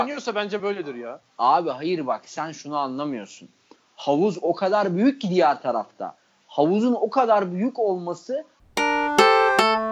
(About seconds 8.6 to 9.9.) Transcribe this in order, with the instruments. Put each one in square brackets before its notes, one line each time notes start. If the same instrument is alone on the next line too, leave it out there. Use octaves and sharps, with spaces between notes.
[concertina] D4 [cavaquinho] A#4
[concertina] G4 C5 G5 [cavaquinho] A4
[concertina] A3 [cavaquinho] A4